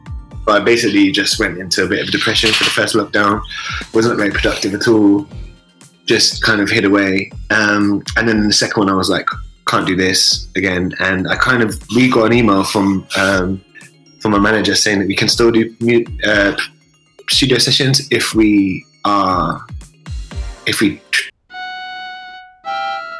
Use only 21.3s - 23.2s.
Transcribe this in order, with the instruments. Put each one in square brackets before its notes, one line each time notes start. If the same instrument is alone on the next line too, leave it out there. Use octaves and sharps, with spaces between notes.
[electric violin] F#5
[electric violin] E5 F6 [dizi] G5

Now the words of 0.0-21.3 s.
But I basically just went into a bit of depression for the first lockdown. wasn't very productive at all. Just kind of hid away, um, and then the second one, I was like, can't do this again. And I kind of we got an email from um, from a manager saying that we can still do uh, studio sessions if we are if we